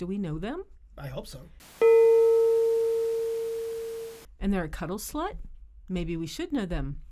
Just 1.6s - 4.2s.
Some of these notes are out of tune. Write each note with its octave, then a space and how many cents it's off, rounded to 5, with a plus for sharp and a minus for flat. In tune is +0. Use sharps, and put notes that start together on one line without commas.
A#4 -40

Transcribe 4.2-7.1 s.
And they're a cuddle slut? Maybe we should know them.